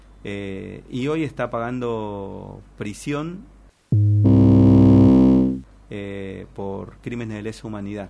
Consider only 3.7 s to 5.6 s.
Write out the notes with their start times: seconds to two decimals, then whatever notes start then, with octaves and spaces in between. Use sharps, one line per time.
3.92 G#2
4.24 C2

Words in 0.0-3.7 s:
eh, y hoy está pagando prisión